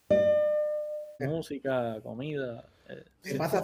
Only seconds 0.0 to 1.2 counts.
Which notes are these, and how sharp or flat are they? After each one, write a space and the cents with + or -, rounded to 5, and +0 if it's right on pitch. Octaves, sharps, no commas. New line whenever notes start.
D5 +40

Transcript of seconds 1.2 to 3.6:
música, comida. Se pasa